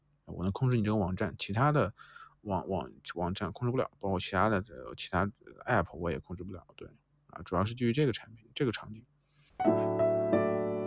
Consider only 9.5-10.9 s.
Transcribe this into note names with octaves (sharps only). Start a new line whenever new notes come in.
F#5
A2 F#3 A3 D4 E5
E5
A2 F#3 A3 D4 D5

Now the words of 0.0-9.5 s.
我能控制你这个网站，其他的。网网网站控制不了，包括其他的其他 app 我也控制不了。对，啊，主要是基于这个产品这个场景。